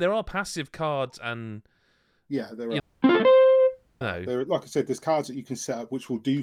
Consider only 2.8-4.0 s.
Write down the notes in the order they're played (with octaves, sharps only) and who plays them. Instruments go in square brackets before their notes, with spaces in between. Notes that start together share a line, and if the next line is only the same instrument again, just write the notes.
[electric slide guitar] C4
F4
A4
A3
C5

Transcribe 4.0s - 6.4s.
Know, there, like I said, there's cards that you can set up which will do